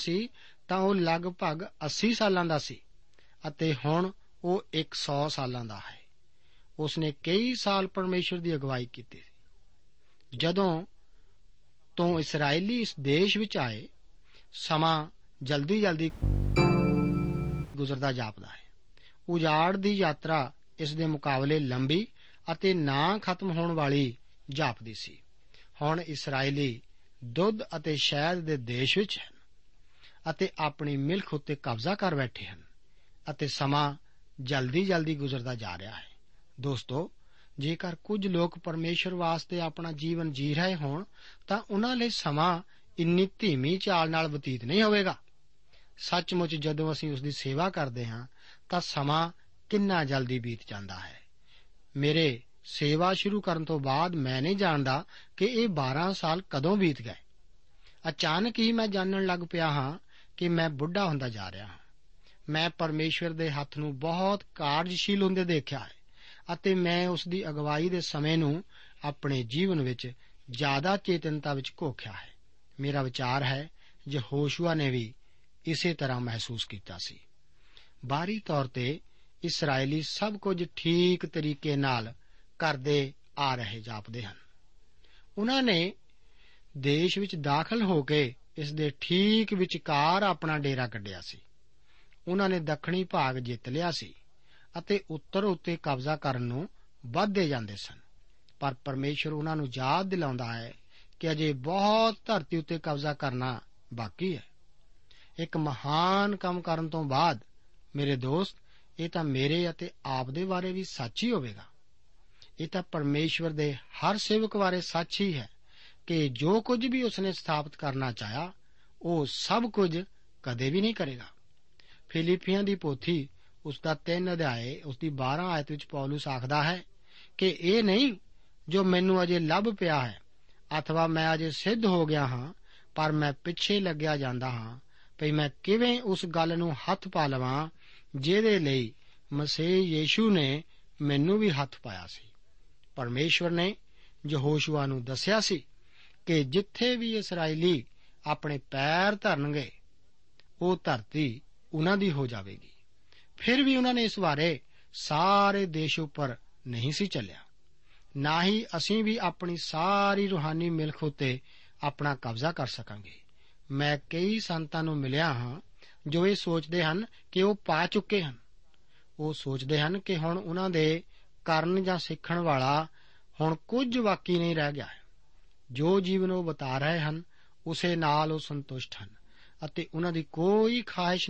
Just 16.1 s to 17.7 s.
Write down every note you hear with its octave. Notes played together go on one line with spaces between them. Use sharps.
G1
C2 D3 F3 E6 D7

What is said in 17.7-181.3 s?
ਗੁਜ਼ਰਦਾ ਜਾਪਦਾ ਹੈ। ਉਜਾੜ ਦੀ ਯਾਤਰਾ ਇਸ ਦੇ ਮੁਕਾਬਲੇ ਲੰਬੀ ਅਤੇ ਨਾ ਖਤਮ ਹੋਣ ਵਾਲੀ ਜਾਪਦੀ ਸੀ। ਹੁਣ ਇਸرائیਲੀ ਦੁੱਧ ਅਤੇ ਸ਼ਹਿਦ ਦੇ ਦੇਸ਼ ਵਿੱਚ ਹਨ ਅਤੇ ਆਪਣੀ ਮਿਲਖ ਉੱਤੇ ਕਬਜ਼ਾ ਕਰ ਬੈਠੇ ਹਨ ਅਤੇ ਸਮਾਂ ਜਲਦੀ-ਜਲਦੀ ਗੁਜ਼ਰਦਾ ਜਾ ਰਿਹਾ ਹੈ। ਦੋਸਤੋ, ਜੇਕਰ ਕੁਝ ਲੋਕ ਪਰਮੇਸ਼ਰ ਵਾਸਤੇ ਆਪਣਾ ਜੀਵਨ ਜੀ ਰਹੇ ਹੋਣ, ਤਾਂ ਉਹਨਾਂ ਲਈ ਸਮਾਂ ਇੰਨੀ ਧੀਮੀ ਚਾਲ ਨਾਲ ਬਤੀਤ ਨਹੀਂ ਹੋਵੇਗਾ। ਸੱਚਮੁੱਚ ਜਦੋਂ ਅਸੀਂ ਉਸ ਦੀ ਸੇਵਾ ਕਰਦੇ ਹਾਂ, ਤਾਂ ਸਮਾਂ ਕਿੰਨਾ ਜਲਦੀ ਬੀਤ ਜਾਂਦਾ ਹੈ। ਮੇਰੇ ਸੇਵਾ ਸ਼ੁਰੂ ਕਰਨ ਤੋਂ ਬਾਅਦ ਮੈਂ ਨਹੀਂ ਜਾਣਦਾ ਕਿ ਇਹ 12 ਸਾਲ ਕਦੋਂ ਬੀਤ ਗਏ। ਅਚਾਨਕ ਹੀ ਮੈਂ ਜਾਣਨ ਲੱਗ ਪਿਆ ਹਾਂ ਕਿ ਮੈਂ ਬੁੱਢਾ ਹੁੰਦਾ ਜਾ ਰਿਹਾ ਹਾਂ। ਮੈਂ ਪਰਮੇਸ਼ਵਰ ਦੇ ਹੱਥ ਨੂੰ ਬਹੁਤ ਕਾਰਜਸ਼ੀਲ ਹੁੰਦੇ ਦੇਖਿਆ ਹੈ ਅਤੇ ਮੈਂ ਉਸ ਦੀ ਅਗਵਾਈ ਦੇ ਸਮੇਂ ਨੂੰ ਆਪਣੇ ਜੀਵਨ ਵਿੱਚ ਜ਼ਿਆਦਾ ਚੇਤਨਤਾ ਵਿੱਚ ਘੋਖਿਆ ਹੈ। ਮੇਰਾ ਵਿਚਾਰ ਹੈ ਜੇ ਹੋਸ਼ੂਆ ਨੇ ਵੀ ਇਸੇ ਤਰ੍ਹਾਂ ਮਹਿਸੂਸ ਕੀਤਾ ਸੀ। ਬਾਹਰੀ ਤੌਰ ਤੇ ਇਸرائیਲੀ ਸਭ ਕੁਝ ਠੀਕ ਤਰੀਕੇ ਨਾਲ ਕਰਦੇ ਆ ਰਹੇ, ਜਾਪਦੇ ਹਨ। ਉਹਨਾਂ ਨੇ ਦੇਸ਼ ਵਿੱਚ ਦਾਖਲ ਹੋ ਕੇ ਇਸ ਦੇ ਠੀਕ ਵਿਚਕਾਰ ਆਪਣਾ ਡੇਰਾ ਕੱਢਿਆ ਸੀ। ਉਹਨਾਂ ਨੇ ਦੱਖਣੀ ਭਾਗ ਜਿੱਤ ਲਿਆ ਸੀ ਅਤੇ ਉੱਤਰ ਉੱਤੇ ਕਬਜ਼ਾ ਕਰਨ ਨੂੰ ਵੱਧਦੇ ਜਾਂਦੇ ਸਨ। ਪਰ ਪਰਮੇਸ਼ਰ ਉਹਨਾਂ ਨੂੰ ਯਾਦ ਦਿਲਾਉਂਦਾ ਹੈ ਕਿ ਅਜੇ ਬਹੁਤ ਧਰਤੀ ਉੱਤੇ ਕਬਜ਼ਾ ਕਰਨਾ ਬਾਕੀ ਹੈ। ਇੱਕ ਮਹਾਨ ਕੰਮ ਕਰਨ ਤੋਂ ਬਾਅਦ, ਮੇਰੇ ਦੋਸਤ, ਇਹ ਤਾਂ ਮੇਰੇ ਅਤੇ ਆਪ ਦੇ ਬਾਰੇ ਵੀ ਸੱਚ ਹੀ ਹੋਵੇਗਾ। ਇਹ ਤਾਂ ਪਰਮੇਸ਼ਵਰ ਦੇ ਹਰ ਸੇਵਕ ਬਾਰੇ ਸੱਚ ਹੀ ਹੈ ਕਿ ਜੋ ਕੁਝ ਵੀ ਉਸਨੇ ਸਥਾਪਿਤ ਕਰਨਾ ਚਾਹਿਆ, ਉਹ ਸਭ ਕੁਝ ਕਦੇ ਵੀ ਨਹੀਂ ਕਰੇਗਾ। ਫਿਲੀਪੀਆਂ ਦੀ ਪੋਥੀ ਉਸ ਦਾ 3 ਅਧਿਆਏ, ਉਸ ਦੀ 12 ਆਇਤ ਵਿੱਚ ਪੌਲਸ ਆਖਦਾ ਹੈ ਕਿ ਇਹ ਨਹੀਂ ਜੋ ਮੈਨੂੰ ਅਜੇ ਲੱਭ ਪਿਆ ਹੈ, ਅਥਵਾ ਮੈਂ ਅਜੇ ਸਿੱਧ ਹੋ ਗਿਆ ਹਾਂ, ਪਰ ਮੈਂ ਪਿੱਛੇ ਲੱਗਿਆ ਜਾਂਦਾ ਹਾਂ, ਭਈ ਮੈਂ ਕਿਵੇਂ ਉਸ ਗੱਲ ਨੂੰ ਹੱਥ ਪਾ ਲਵਾਂ, ਜਿਹਦੇ ਲਈ ਮਸੀਹ ਯੀਸ਼ੂ ਨੇ ਮੈਨੂੰ ਵੀ ਹੱਥ ਪਾਇਆ ਸੀ। ਪਰਮੇਸ਼ਵਰ ਨੇ ਯਹੋਸ਼ੂਆ ਨੂੰ ਦੱਸਿਆ ਸੀ ਕਿ ਜਿੱਥੇ ਵੀ ਇਸرائیਲੀ ਆਪਣੇ ਪੈਰ ਧਰਨਗੇ, ਉਹ ਧਰਤੀ ਉਹਨਾਂ ਦੀ ਹੋ ਜਾਵੇਗੀ। ਫਿਰ ਵੀ ਉਹਨਾਂ ਨੇ ਇਸ ਬਾਰੇ ਸਾਰੇ ਦੇਸ਼ ਉੱਪਰ ਨਹੀਂ ਸੀ ਚੱਲਿਆ। ਨਾ ਹੀ ਅਸੀਂ ਵੀ ਆਪਣੀ ਸਾਰੀ ਰੂਹਾਨੀ ਮਿਲਖ ਉਤੇ ਆਪਣਾ ਕਬਜ਼ਾ ਕਰ ਸਕਾਂਗੇ। ਮੈਂ ਕਈ ਸੰਤਾਂ ਨੂੰ ਮਿਲਿਆ ਹਾਂ ਜੋ ਇਹ ਸੋਚਦੇ ਹਨ ਕਿ ਉਹ ਪਾ ਚੁੱਕੇ ਹਨ। ਉਹ ਸੋਚਦੇ ਹਨ ਕਿ ਹੁਣ ਉਹਨਾਂ ਦੇ ਕਰਨ ਜਾਂ ਸਿੱਖਣ ਵਾਲਾ ਹੁਣ ਕੁਝ ਬਾਕੀ ਨਹੀਂ ਰਹਿ ਗਿਆ ਹੈ। ਜੋ ਜੀਵਨ ਉਹ ਬਤਾ ਰਹੇ ਹਨ, ਉਸੇ ਨਾਲ ਉਹ ਸੰਤੁਸ਼ਟ ਹਨ ਅਤੇ ਉਹਨਾਂ ਦੀ ਕੋਈ ਖਾਹਿਸ਼